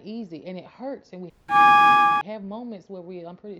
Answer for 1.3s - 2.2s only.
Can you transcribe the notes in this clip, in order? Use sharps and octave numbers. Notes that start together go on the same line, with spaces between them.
G#5 D6